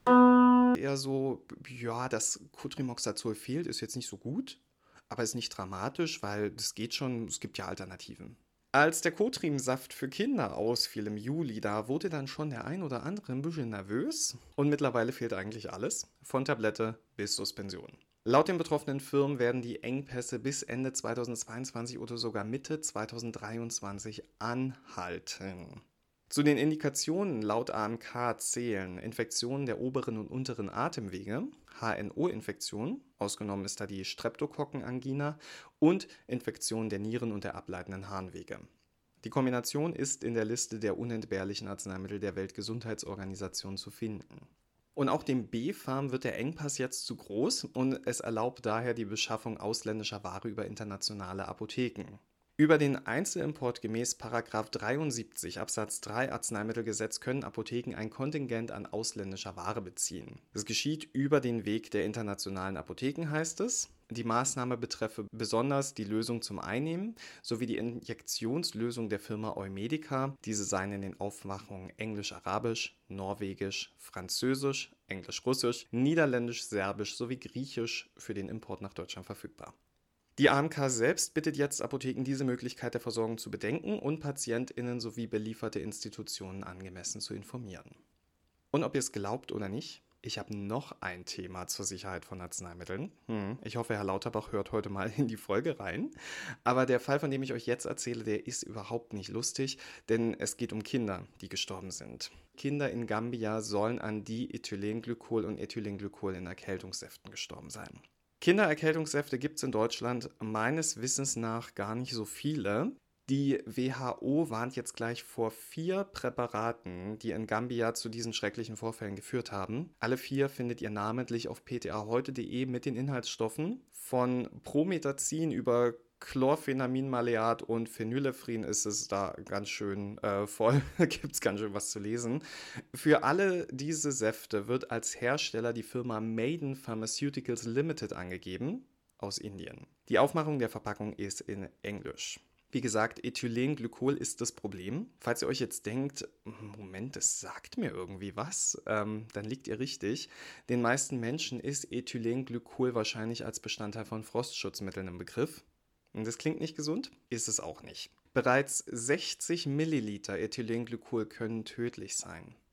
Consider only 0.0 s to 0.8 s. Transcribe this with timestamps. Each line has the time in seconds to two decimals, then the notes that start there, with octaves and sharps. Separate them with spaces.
0.06 B3